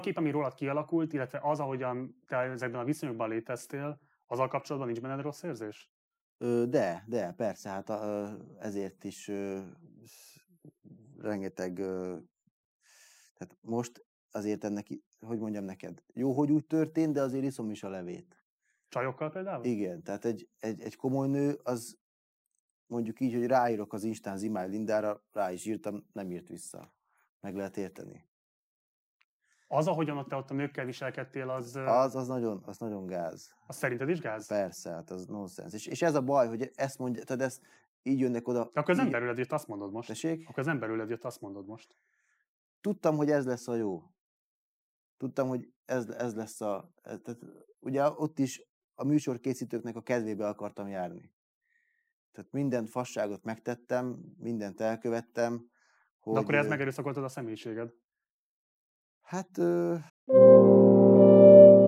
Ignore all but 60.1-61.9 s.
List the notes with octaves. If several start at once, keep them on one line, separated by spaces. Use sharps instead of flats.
A#2 G3 C4 C5
D5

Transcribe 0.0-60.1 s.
kép, ami rólad kialakult, illetve az, ahogyan te ezekben a viszonyokban léteztél, azzal kapcsolatban nincs benned rossz érzés? De, de, persze, hát ezért is rengeteg, tehát most azért ennek, hogy mondjam neked, jó, hogy úgy történt, de azért iszom is a levét. Csajokkal például? Igen, tehát egy, egy, egy komoly nő, az mondjuk így, hogy ráírok az Instán Zimály Lindára, rá is írtam, nem írt vissza. Meg lehet érteni. Az, ahogyan ott te ott a nőkkel viselkedtél, az... Az, az nagyon, az nagyon gáz. Az szerinted is gáz? Persze, hát az nonsens. És, és ez a baj, hogy ezt mondja, tehát ezt így jönnek oda. Akkor az emberüled jött, azt mondod most. Tessék? Akkor az emberüled jött, azt mondod most. Tudtam, hogy ez lesz a jó. Tudtam, hogy ez, ez lesz a... Tehát, ugye ott is a műsorkészítőknek a kedvébe akartam járni. Tehát minden fasságot megtettem, mindent elkövettem. Hogy... De akkor ez megerőszakoltad a személyiséged? Hát